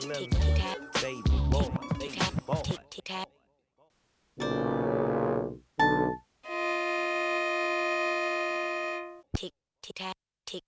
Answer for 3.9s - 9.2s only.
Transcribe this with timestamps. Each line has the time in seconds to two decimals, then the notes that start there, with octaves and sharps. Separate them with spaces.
4.40 B1 A#2 C#3 C5 D5
5.79 B1 D3 A5
6.48 F4 D#5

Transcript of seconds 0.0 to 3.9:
little baby boy, baby boy. It's my world.